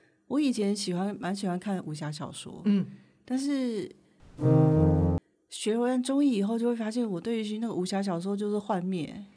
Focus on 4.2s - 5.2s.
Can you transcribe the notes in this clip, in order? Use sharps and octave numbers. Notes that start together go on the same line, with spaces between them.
C3 D#3
F2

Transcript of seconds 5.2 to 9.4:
学完中医以后，就会发现我对于那个武侠小说就是幻灭。